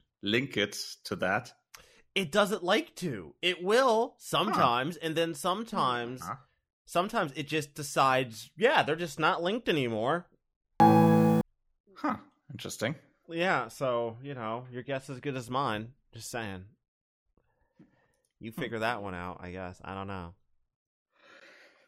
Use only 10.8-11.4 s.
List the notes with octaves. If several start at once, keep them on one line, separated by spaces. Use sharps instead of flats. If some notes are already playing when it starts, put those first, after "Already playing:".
Already playing: A2 E3 G#5